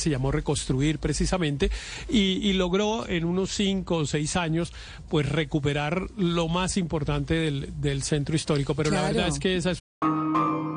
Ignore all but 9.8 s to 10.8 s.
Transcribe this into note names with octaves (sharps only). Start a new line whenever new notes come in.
D#3 C#6 D#6
D#3 C6 D6